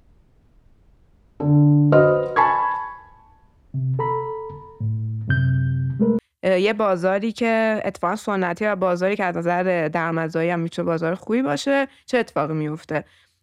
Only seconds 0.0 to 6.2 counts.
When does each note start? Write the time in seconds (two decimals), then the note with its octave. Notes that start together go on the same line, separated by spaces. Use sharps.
1.40 D3
1.92 F#4 B4 C5 D#5 F6
2.36 G#5 A5 B5 C#6 G#6
3.74 C3
3.99 A4 A#5 B5
4.80 A2
5.28 F#2 C3 G6
5.99 G#3 A3 A#4 B4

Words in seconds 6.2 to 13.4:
یه بازاری که اتفاقا سنتی و بازاری که از نظر درآمدزایی هم می‌تونه بازار خوبی باشه چه اتفاقی میفته